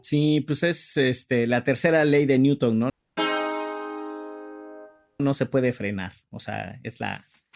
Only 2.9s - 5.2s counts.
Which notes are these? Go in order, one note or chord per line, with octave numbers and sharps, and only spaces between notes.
C4 D#4 G#4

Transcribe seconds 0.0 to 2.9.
Sí, pues es este, la tercera ley de Newton, ¿no?